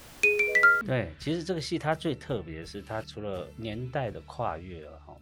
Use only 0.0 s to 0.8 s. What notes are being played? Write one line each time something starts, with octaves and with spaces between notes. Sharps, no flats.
G#4 D#7
D7
B4 D#5
B6
F6